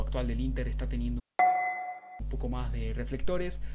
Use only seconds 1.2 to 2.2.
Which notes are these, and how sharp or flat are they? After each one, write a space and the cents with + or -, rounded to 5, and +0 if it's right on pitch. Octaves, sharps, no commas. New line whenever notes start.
F#5 -15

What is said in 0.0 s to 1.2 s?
actual del Inter, está teniendo